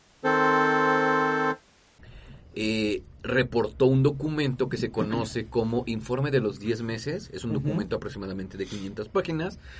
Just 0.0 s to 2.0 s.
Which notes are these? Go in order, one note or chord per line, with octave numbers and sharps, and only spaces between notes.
D#3 C4 A4 C5